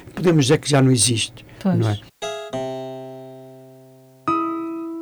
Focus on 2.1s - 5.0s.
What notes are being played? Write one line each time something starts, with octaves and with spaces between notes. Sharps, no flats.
G#4 E5 F5
C3
E4 D#6